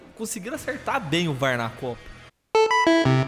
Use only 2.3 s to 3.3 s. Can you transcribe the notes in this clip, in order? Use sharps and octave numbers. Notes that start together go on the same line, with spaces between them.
A4
B5
E4
C3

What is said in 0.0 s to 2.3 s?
Conseguiram acertar bem o VAR na Copa.